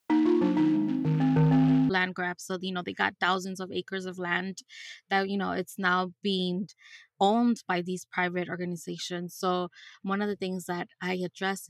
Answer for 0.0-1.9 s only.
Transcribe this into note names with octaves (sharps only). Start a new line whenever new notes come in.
A#3 D#4
A#3 F4
F#3 D4
D#3 D#4
G#3
C4
D#3
C4
D#3
C4
C4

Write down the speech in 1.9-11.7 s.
land grabs. So, you know, they got thousands of acres of land that, you know, it's now being owned by these private organizations. So, one of the things that I address